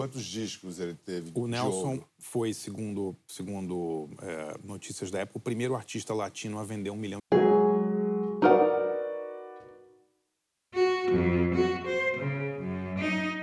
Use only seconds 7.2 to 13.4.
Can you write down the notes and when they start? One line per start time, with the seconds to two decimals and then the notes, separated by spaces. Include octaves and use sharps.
7.32 F#3 G#3 G#4
8.42 D#4 F#4 A#4 B4 D5 F#5
10.74 F#4
11.11 F2
11.55 F#4
11.87 C5
12.17 C#3
12.59 F#2
12.98 D#4